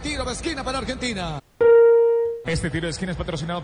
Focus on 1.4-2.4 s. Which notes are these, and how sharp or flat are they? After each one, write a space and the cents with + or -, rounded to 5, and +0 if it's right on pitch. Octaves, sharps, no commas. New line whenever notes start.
A#4 -5